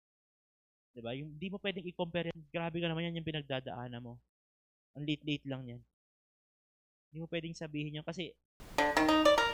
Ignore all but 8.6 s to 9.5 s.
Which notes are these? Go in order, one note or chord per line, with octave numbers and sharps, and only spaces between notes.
D3
D#3
D#4
D5
A#4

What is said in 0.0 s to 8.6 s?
Diba? Yung di mo pwedeng i-compare yan. Grabe ka naman yan yung pinagdadaanan mo. Ang late-late lang yan. Hindi mo pwedeng sabihin yan kasi